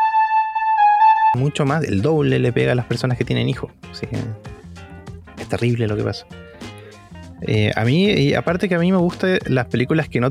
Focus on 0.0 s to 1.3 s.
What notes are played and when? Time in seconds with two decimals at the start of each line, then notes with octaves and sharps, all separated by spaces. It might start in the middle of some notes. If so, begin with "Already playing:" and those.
Already playing: A5
0.55 A5
0.77 G#5
1.00 A5
1.15 A5